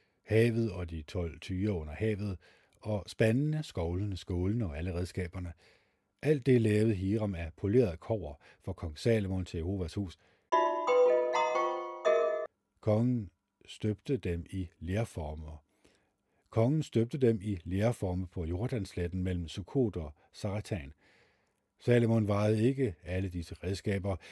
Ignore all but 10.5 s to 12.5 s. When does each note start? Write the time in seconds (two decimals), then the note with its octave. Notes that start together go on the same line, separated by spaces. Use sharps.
10.52 D#4 F4 F#4 D5 E5 B5
10.87 B4 G5 C6 D#6
11.06 F4 A4 D#5
11.33 D#5 F5 F#5 A#5 C6 D#6
11.55 F4 C5 G5 C#6
12.05 F#4 G#4 A#4 D#5 E5 D#6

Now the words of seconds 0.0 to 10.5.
havet og de 12 tyre under havet, og spandene, skovlene, skålene og alle redskaberne. Alt det lavede Hiram af poleret kover for kong Salomon til Jehovas hus.